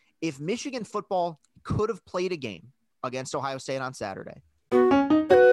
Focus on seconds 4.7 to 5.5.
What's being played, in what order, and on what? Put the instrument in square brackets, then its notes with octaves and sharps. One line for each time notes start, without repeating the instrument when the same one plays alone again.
[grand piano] B3 [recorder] F#4
[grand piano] C#4
D#4
[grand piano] F#4 [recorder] B4 C#5